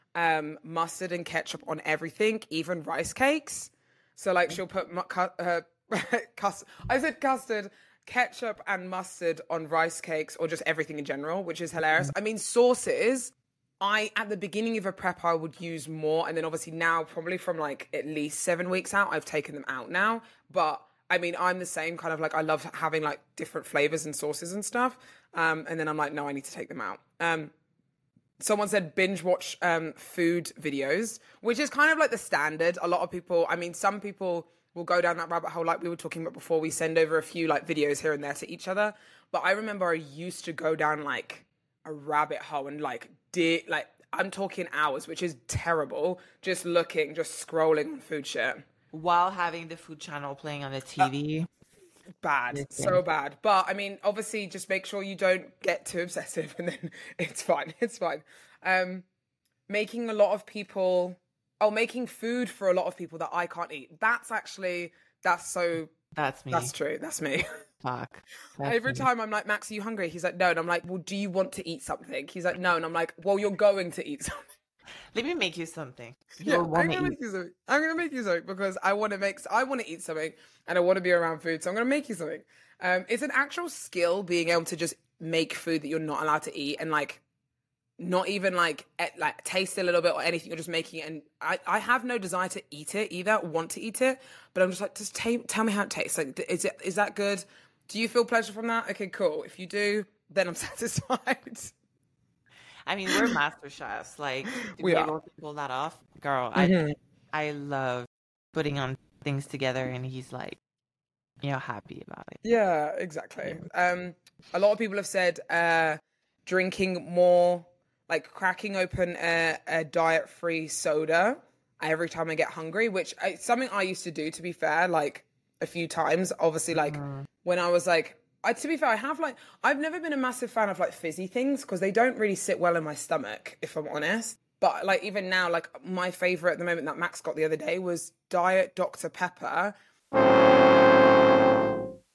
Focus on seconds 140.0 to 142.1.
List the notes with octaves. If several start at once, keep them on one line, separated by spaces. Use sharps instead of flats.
G#1 A2 F#3 C4 C#4 C5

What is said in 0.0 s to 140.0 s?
um, mustard and ketchup on everything, even rice cakes. So like, she'll put mu- cu- uh, cus- I said custard. Ketchup and mustard on rice cakes, or just everything in general, which is hilarious. I mean, sauces. I at the beginning of a prep I would use more, and then obviously now probably from like at least seven weeks out I've taken them out now. But I mean I'm the same kind of like I love having like different flavors and sauces and stuff. Um, and then I'm like no I need to take them out. Um, someone said binge watch um, food videos, which is kind of like the standard. A lot of people, I mean, some people will go down that rabbit hole, like we were talking about before. We send over a few like videos here and there to each other. But I remember I used to go down like a rabbit hole and like did like I'm talking hours, which is terrible. Just looking, just scrolling on food shit. While having the food channel playing on the TV. bad, so bad. But I mean, obviously, just make sure you don't get too obsessive, and then it's fine. It's fine. Um, making a lot of people, oh, making food for a lot of people that I can't eat. That's actually that's so. That's me. That's true. That's me. Fuck. That's Every me. time I'm like, Max, are you hungry? He's like, no. And I'm like, well, do you want to eat something? He's like, no. And I'm like, well, you're going to eat something. Let me make you something. Yeah, You'll I'm gonna eat. make you something. I'm gonna make you something because I want to make. I want to eat something, and I want to be around food. So I'm gonna make you something. Um, it's an actual skill being able to just make food that you're not allowed to eat, and like, not even like et, like taste a little bit or anything. You're just making it, and I I have no desire to eat it either, want to eat it, but I'm just like, just ta- tell me how it tastes. Like, is it is that good? Do you feel pleasure from that? Okay, cool. If you do, then I'm satisfied. I mean, we're master chefs. Like, we are. pull that off, girl. I I love putting on things together, and he's like, you know, happy about it. Yeah, exactly. Um, a lot of people have said uh, drinking more, like cracking open a, a diet-free soda every time I get hungry, which I, something I used to do. To be fair, like a few times. Obviously, like mm. when I was like, I, to be fair, I have like I've never been a massive fan of like fizzy things because they don't really sit well in my stomach, if I'm honest. But like even now, like my favorite at the moment that Max got the other day was Diet Dr Pepper,